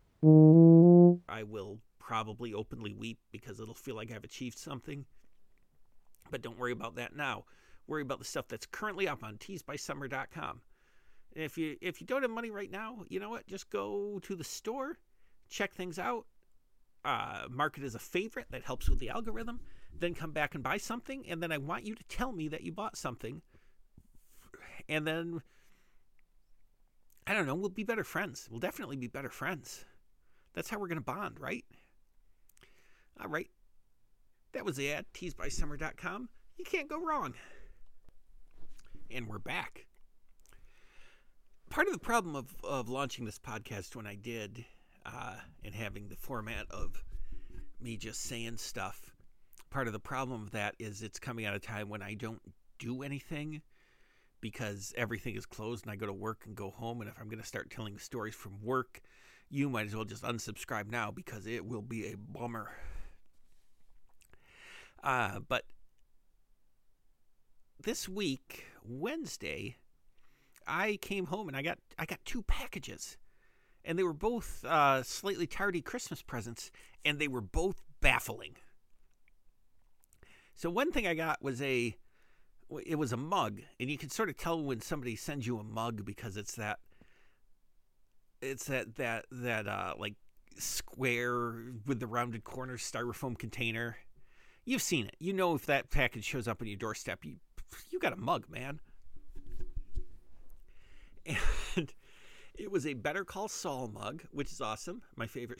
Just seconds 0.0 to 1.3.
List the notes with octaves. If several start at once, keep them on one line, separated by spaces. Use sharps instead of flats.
D#3
E3
F3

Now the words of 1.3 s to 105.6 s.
I will probably openly weep because it'll feel like I've achieved something. But don't worry about that now. Worry about the stuff that's currently up on teesbysummer.com. If you if you don't have money right now, you know what? Just go to the store, check things out, uh, mark it as a favorite. That helps with the algorithm. Then come back and buy something, and then I want you to tell me that you bought something. And then I don't know. We'll be better friends. We'll definitely be better friends. That's how we're gonna bond, right? All right. That was the ad, teesbysummer.com. You can't go wrong. And we're back. Part of the problem of, of launching this podcast when I did uh, and having the format of me just saying stuff, part of the problem of that is it's coming at a time when I don't do anything because everything is closed and I go to work and go home. And if I'm going to start telling stories from work, you might as well just unsubscribe now because it will be a bummer. Uh, but this week, Wednesday, I came home and I got I got two packages, and they were both uh, slightly tardy Christmas presents, and they were both baffling. So one thing I got was a it was a mug, and you can sort of tell when somebody sends you a mug because it's that it's that that that uh, like square with the rounded corners styrofoam container You've seen it. You know if that package shows up on your doorstep, you you got a mug, man. And it was a Better Call Saul mug, which is awesome. My favorite